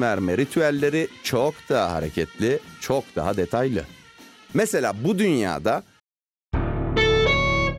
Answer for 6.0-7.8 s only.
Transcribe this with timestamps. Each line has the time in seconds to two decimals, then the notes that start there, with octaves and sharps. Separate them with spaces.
6.53 D1 E2
6.97 A4
7.27 C#5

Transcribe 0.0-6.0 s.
verme ritüelleri çok daha hareketli, çok daha detaylı. Mesela bu dünyada